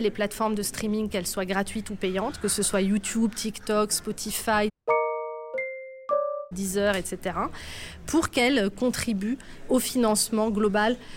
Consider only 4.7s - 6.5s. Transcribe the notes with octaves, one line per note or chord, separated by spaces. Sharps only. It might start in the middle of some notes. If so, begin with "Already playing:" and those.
A#4 D#5 A#5 D6 C#7
C5 C7
C#5 D5 D6